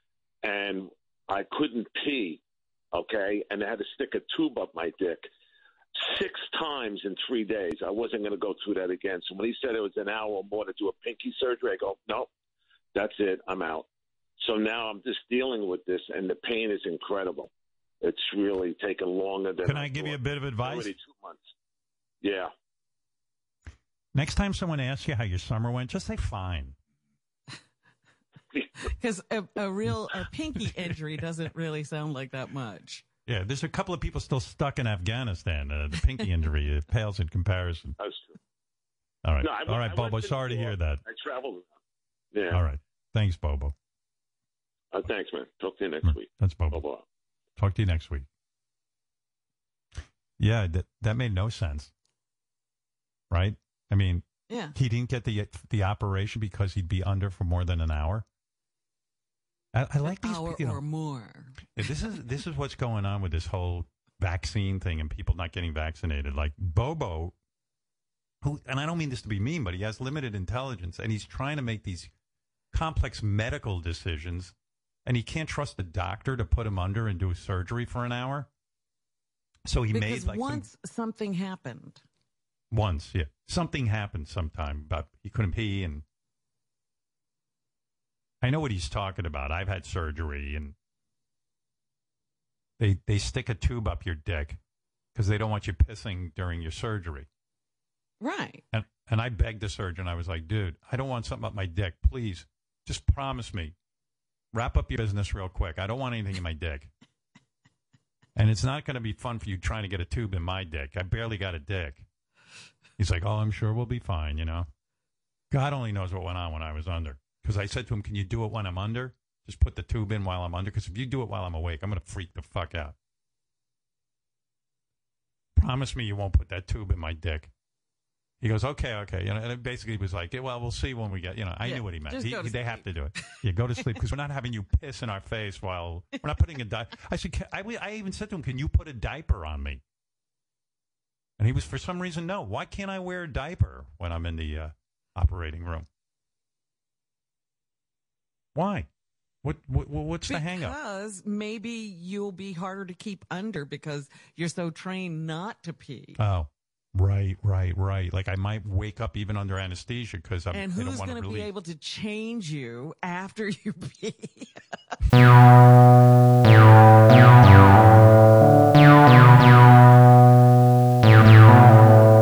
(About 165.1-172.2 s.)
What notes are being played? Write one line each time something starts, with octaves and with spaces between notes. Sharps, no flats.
B2
A2
B2
G2
A2
D3
D3
B2
B2
A2
A2
B2
A2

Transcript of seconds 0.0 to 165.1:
and I couldn't pee. Okay, and I had to stick a tube up my dick six times in three days. I wasn't going to go through that again. So when he said it was an hour or more to do a pinky surgery, I go, nope, that's it. I'm out. So now I'm just dealing with this, and the pain is incredible. It's really taken longer than. Can I give you a bit of advice? Already two months. Yeah. Next time someone asks you how your summer went, just say fine. Because a, a real a pinky injury doesn't really sound like that much. Yeah, there's a couple of people still stuck in Afghanistan. Uh, the pinky injury it pales in comparison. That's true. All right. No, I- All I Bobo. to Sorry to hear that. I traveled. Yeah. All right. Thanks, Bobo. Uh, thanks, man. Talk to you next week. That's Bobo. Bye-bye. Talk to you next week. Yeah, that that made no sense. Right? I mean, Yeah. he didn't get the the operation because he'd be under for more than an hour. I, I like these. Hour you know, or more. This is this is what's going on with this whole vaccine thing and people not getting vaccinated. Like Bobo who, and I don't mean this to be mean, but he has limited intelligence and he's trying to make these complex medical decisions and he can't trust a doctor to put him under and do surgery for an hour. So he because made like some- once something happened. Once, yeah. Something happened sometime but he couldn't pee and I know what he's talking about. I've had surgery and they they stick a tube up your dick because they don't want you pissing during your surgery. Right. And and I begged the surgeon. I was like, dude, I don't want something up my dick. Please, just promise me. Wrap up your business real quick. I don't want anything in my dick. And it's not going to be fun for you trying to get a tube in my dick. I barely got a dick. He's like, oh, I'm sure we'll be fine, you know? God only knows what went on when I was under. Because I said to him, can you do it when I'm under? Just put the tube in while I'm under. Because if you do it while I'm awake, I'm going to freak the fuck out. Promise me you won't put that tube in my dick. He goes, okay, okay. You know, and it basically was like, yeah, well, we'll see when we get, you know, I Yeah, knew what he meant. He- they have to do it. Yeah, go to sleep because we're not having you piss in our face while we're not putting a diaper. I said, "Can- I, I even said to him, can you put a diaper on me? And he was, for some reason, no. Why can't I wear a diaper when I'm in the uh, operating room? Why? What, what what's the hang up? Because maybe you'll be harder to keep under because you're so trained not to pee. Oh, right, right, right. Like I might wake up even under anesthesia because I'm. and who's going to to be able to change you after you pee